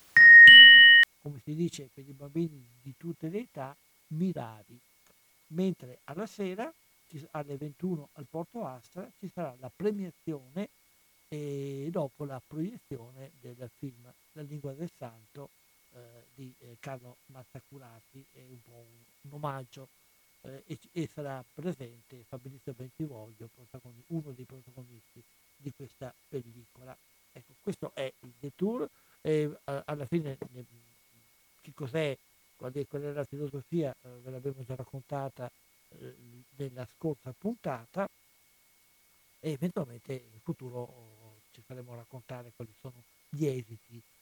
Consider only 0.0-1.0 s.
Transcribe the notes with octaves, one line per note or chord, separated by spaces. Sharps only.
A#6
F#7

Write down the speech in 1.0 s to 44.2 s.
come si dice per i bambini di tutte le età, Mirari. Mentre alla sera alle 21 al Porto Astra ci sarà la premiazione e dopo la proiezione del film La lingua del santo eh, di eh, Carlo Mazzacurati, è un po' un, un omaggio eh, e, e, sarà presente Fabrizio Bentivoglio, uno dei protagonisti di questa pellicola. Ecco, questo è il detour e alla fine che cos'è, qual è, qual è la filosofia, eh, ve l'abbiamo già raccontata eh, nella scorsa puntata e eventualmente in futuro oh, ci faremo raccontare quali sono gli esiti